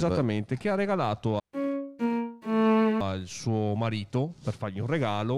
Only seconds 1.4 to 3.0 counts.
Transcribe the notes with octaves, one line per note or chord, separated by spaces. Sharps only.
C#4
A#3
A3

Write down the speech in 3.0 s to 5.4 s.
al suo marito, per fargli un regalo,